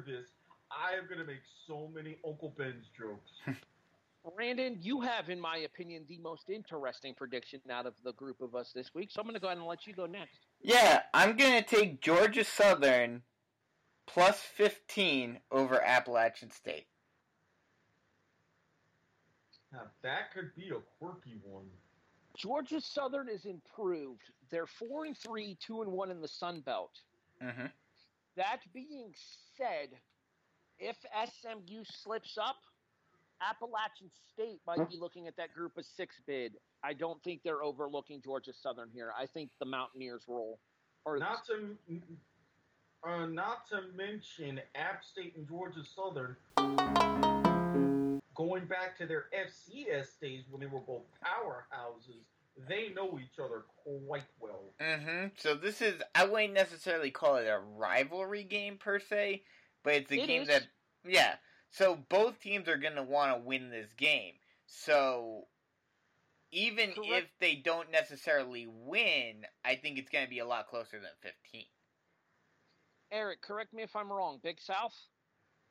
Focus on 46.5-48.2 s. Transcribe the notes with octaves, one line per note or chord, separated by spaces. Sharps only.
C#3 G4
F#4
C#2
F4
E4
C#2
D#4
F3 E4
C#3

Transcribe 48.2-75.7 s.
going back to their FCS days when they were both powerhouses. They know each other quite well. Mm-hmm. So this is, I wouldn't necessarily call it a rivalry game per se, but it's a It game is. that, yeah. So both teams are going to want to win this game. So even Correct. if they don't necessarily win, I think it's going to be a lot closer than 15. Erik, correct me if I'm wrong. Big South.